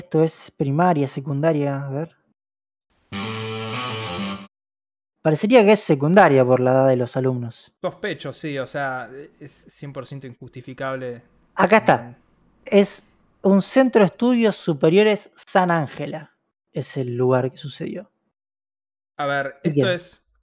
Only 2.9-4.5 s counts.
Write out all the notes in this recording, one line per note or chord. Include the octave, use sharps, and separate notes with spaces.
G2
A2
B2
A2
F2
G2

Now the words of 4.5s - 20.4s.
Parecería que es secundaria por la edad de los alumnos. Sospecho, sí, o sea, es 100% injustificable. Acá está. Es un centro de estudios superiores San Ángela. Es el lugar que sucedió. A ver, ¿Qué esto es.